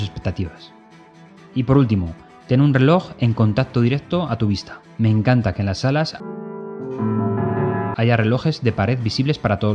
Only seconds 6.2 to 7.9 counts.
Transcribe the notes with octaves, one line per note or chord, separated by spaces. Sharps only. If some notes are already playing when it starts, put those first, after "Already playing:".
Already playing: E3 F#3 G3 A3
C3
A2
G2
F#2
F#2